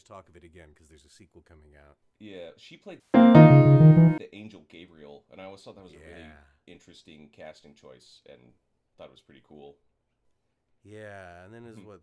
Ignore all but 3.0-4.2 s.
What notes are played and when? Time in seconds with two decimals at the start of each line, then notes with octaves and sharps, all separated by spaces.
3.14 A#3 C4
3.34 D#3 D#4 F4
3.50 C#3
3.65 C#3
3.80 D#3
3.96 E3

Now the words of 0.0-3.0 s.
talk of it again because there's a sequel coming out. Yeah, she played